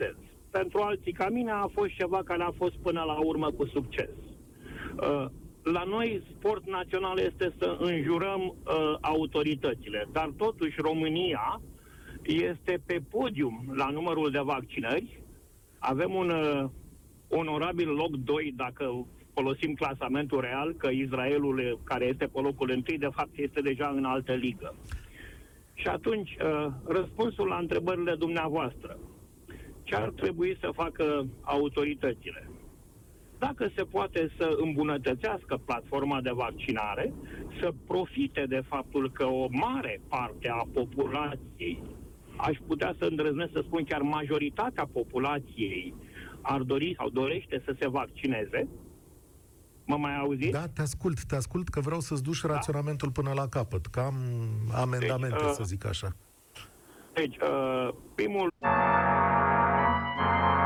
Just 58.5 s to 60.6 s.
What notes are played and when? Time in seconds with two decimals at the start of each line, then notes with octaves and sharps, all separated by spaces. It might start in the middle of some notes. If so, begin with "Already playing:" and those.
58.63 E2 C#3 F#3 A#3 A5
59.78 B5
60.17 F2 C#3 F#3 A#3 C6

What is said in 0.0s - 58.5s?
sens. Pentru alții ca mine a fost ceva care a fost până la urmă cu succes. Uh, la noi sport național este să înjurăm uh, autoritățile, dar totuși România este pe podium la numărul de vaccinări. Avem un uh, onorabil loc 2 dacă folosim clasamentul real, că Israelul, care este pe locul întâi, de fapt este deja în altă ligă. Și atunci, uh, răspunsul la întrebările dumneavoastră. Ce ar trebui să facă autoritățile? Dacă se poate să îmbunătățească platforma de vaccinare, să profite de faptul că o mare parte a populației, aș putea să îndrăznesc să spun chiar majoritatea populației, ar dori sau dorește să se vaccineze, Mă mai auzi? Da, te ascult, te ascult că vreau să-ți duci da. raționamentul până la capăt, că am amendamente, deci, uh, să zic așa. Deci, uh, primul